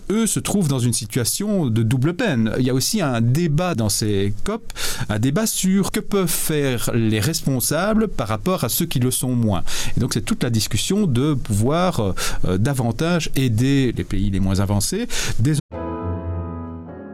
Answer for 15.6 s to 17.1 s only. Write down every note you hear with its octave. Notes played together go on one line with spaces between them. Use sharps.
E2 A3 C4 E4 G#4 B4
F2
E2
A#2 F3 G#3 C#4 F#4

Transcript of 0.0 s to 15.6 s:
eux se trouvent dans une situation de double peine. Il y a aussi un débat dans ces COP, un débat sur que peuvent faire les responsables par rapport à ceux qui le sont moins. Et donc, c'est toute la discussion de pouvoir euh, davantage aider les pays les moins avancés. Des